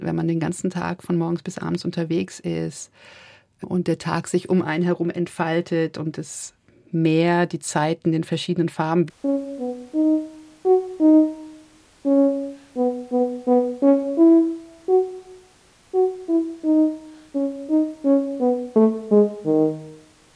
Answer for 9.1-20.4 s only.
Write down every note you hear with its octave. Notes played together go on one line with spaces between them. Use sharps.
C#4
B3
D#4
F#4
D#4
C#4
B3
B3
B3
C#4
E4
F#4
F#4
E4
D#4
C#4
D#4
C#4
B3
A3
G#3
D#3